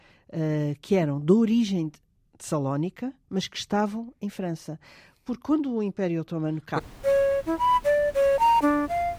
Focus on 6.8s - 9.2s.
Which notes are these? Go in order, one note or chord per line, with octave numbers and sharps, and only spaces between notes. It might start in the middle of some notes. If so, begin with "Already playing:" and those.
C#5
E4
B5
D5
C#5
A#5
D4
F5